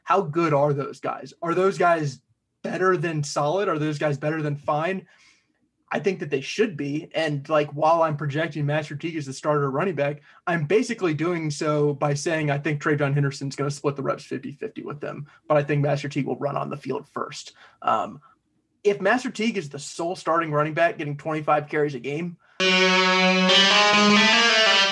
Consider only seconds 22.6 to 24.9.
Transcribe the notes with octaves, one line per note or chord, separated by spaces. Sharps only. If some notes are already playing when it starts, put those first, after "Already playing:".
Already playing: F#3
G3
G#3
G#3
G#3
A3
A#3
A3
G3